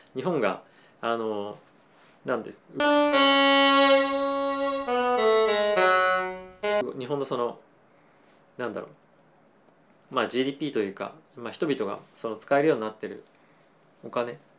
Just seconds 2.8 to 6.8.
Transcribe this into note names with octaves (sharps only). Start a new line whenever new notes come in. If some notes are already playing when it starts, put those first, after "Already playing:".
Already playing: D4
C#4
C#4
B3
A3
G#3
F#3
G#3